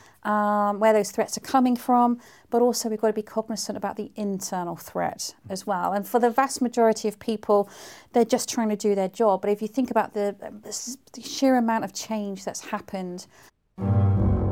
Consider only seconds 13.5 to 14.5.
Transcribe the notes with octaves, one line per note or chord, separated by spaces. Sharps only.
G2 A#2
F#1 C2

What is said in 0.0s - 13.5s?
um, where those threats are coming from, but also we've got to be cognizant about the internal threat as well. And for the vast majority of people, they're just trying to do their job. But if you think about the, the sheer amount of change that's happened